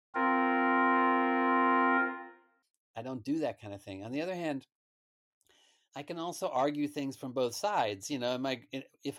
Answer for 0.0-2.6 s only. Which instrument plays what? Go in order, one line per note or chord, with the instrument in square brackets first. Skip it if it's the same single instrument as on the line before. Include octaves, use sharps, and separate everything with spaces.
[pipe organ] C4 F4 A#4